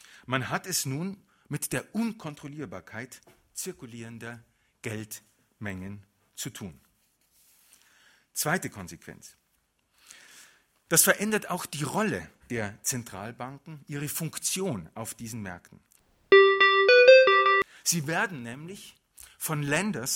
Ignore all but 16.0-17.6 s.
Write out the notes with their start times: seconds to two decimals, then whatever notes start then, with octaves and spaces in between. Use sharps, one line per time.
16.32 G4
16.61 G4
16.89 B4
17.08 C5
17.27 G4
17.46 G4